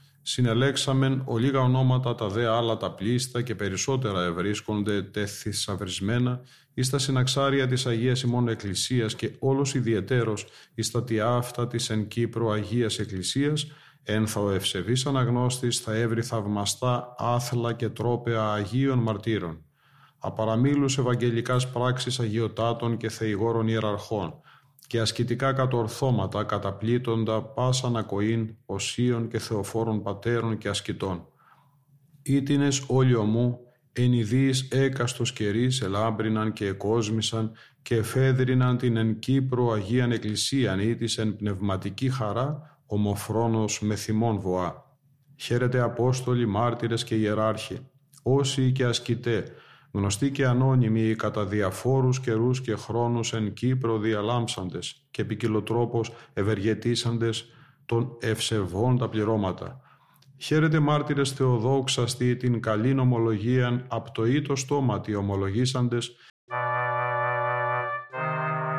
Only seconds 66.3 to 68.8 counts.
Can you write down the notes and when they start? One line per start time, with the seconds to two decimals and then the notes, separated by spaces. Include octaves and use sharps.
66.50 B2 D5
68.12 C3 D#3 C5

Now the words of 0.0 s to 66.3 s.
συνελέξαμεν ολίγα ονόματα τα δε άλλα τα πλήστα και περισσότερα ευρίσκονται τεθυσαυρισμένα εις τα συναξάρια της Αγίας ημών Εκκλησίας και όλος ιδιαιτέρως εις τα αυτά της εν Κύπρου Αγίας Εκκλησίας Ένθα ο ευσεβής αναγνώστης θα έβρει θαυμαστά άθλα και τρόπεα Αγίων Μαρτύρων, απαραμίλους ευαγγελικάς πράξεις αγιοτάτων και θεηγόρων ιεραρχών και ασκητικά κατορθώματα καταπλήττοντα πάσαν ακοήν οσίων και θεοφόρων πατέρων και ασκητών. Ήτινες όλοι ομού εν ειδείς έκαστος καιρής ελάμπριναν και εκόσμησαν και εφέδριναν την εν Κύπρο Αγίαν Εκκλησίαν ή της εν πνευματική χαρά ομοφρόνος με θυμών βοά. Χαίρετε Απόστολοι, μάρτυρες και ιεράρχοι, όσοι και ασκητέ, γνωστοί και ανώνυμοι κατά διαφόρους καιρούς και χρόνους εν Κύπρο διαλάμψαντες και ποικιλοτρόπως ευεργετήσαντες των ευσεβών τα πληρώματα. Χαίρετε μάρτυρες Θεοδόξαστοι την καλή ομολογίαν απ' το ήτο στόματι ομολογήσαντες